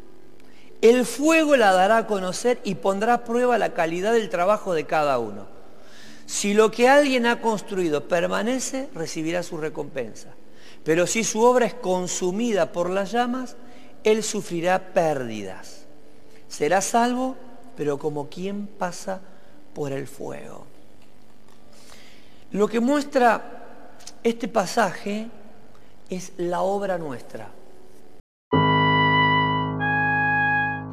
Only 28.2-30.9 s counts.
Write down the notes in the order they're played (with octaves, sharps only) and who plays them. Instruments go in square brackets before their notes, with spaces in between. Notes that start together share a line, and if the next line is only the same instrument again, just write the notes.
[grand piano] G#1 [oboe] B5
[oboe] G#5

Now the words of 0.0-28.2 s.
El fuego la dará a conocer y pondrá a prueba la calidad del trabajo de cada uno. Si lo que alguien ha construido permanece, recibirá su recompensa. Pero si su obra es consumida por las llamas, él sufrirá pérdidas. Será salvo, pero como quien pasa por el fuego. Lo que muestra este pasaje es la obra nuestra,